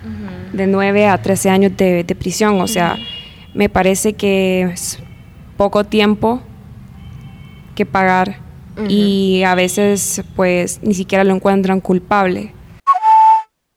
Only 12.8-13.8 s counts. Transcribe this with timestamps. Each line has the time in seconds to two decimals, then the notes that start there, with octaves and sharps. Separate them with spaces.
12.87 C#6
12.94 F#5
13.01 A5